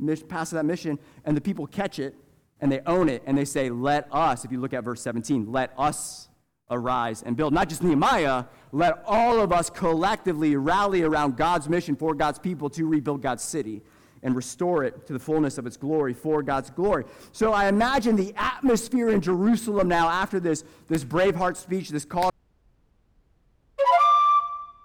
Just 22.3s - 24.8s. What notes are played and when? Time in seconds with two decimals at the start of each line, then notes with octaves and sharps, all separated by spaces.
23.78 C#5
23.85 B5
23.91 F5
23.98 D6